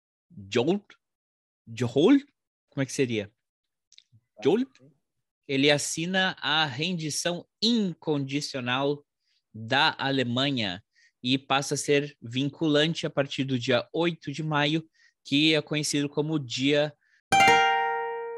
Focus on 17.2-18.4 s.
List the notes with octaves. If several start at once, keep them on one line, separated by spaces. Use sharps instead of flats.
G5
F5
A#4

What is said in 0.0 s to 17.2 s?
Jolt, Jolt, como é que seria? Jolt, ele assina a rendição incondicional da Alemanha e passa a ser vinculante a partir do dia 8 de maio, que é conhecido como o dia,